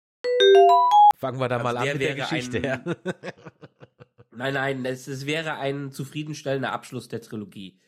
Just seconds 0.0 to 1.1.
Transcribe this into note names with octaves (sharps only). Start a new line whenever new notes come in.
B4
G4
F5
B5
G#5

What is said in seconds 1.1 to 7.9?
Fangen wir da also mal an mit der Geschichte. Ein, ja. nein, nein, es, es wäre ein zufriedenstellender Abschluss der Trilogie.